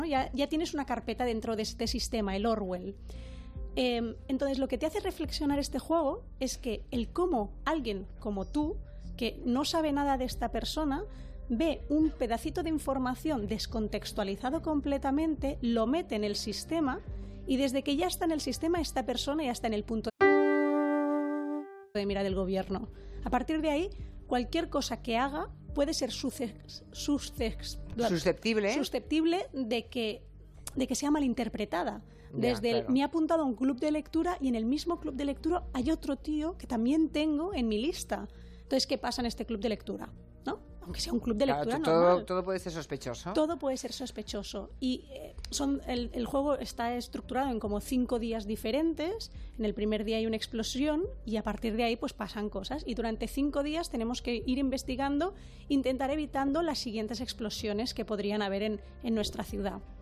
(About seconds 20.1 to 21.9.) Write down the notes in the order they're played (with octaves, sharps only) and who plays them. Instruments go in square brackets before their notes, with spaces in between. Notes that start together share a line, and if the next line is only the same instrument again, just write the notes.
[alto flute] D4 [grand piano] G4